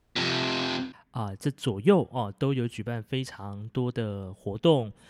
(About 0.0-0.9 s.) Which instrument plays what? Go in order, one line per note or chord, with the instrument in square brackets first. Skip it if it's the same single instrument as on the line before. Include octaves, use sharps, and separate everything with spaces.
[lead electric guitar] F2 C3